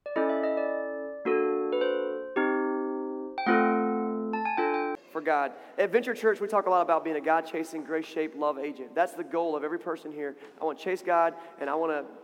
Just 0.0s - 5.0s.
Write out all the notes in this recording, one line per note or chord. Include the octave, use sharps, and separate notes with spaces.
D5
C#4 E4 A4 D#5
E5
D#5
D5
A#3 D4 F#4 A4
B4
C5
C4 D#4 G4
G5
A3 C4 F4 A4 F#5
A5
G#5
D4 F4 A4 G5
G5